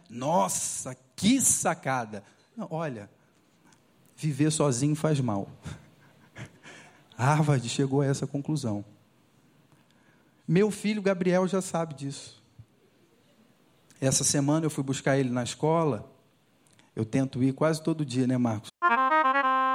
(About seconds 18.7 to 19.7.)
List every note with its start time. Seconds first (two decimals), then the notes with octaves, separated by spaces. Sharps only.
18.83 F4
18.90 A#3
18.97 C4
19.10 D#4
19.24 C4
19.34 C#4
19.43 C4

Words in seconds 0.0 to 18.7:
Nossa, que sacada. Não, olha, viver sozinho faz mal. Harvard chegou a essa conclusão. Meu filho Gabriel já sabe disso. Essa semana eu fui buscar ele na escola. Eu tento ir quase todo dia, né, Marcos?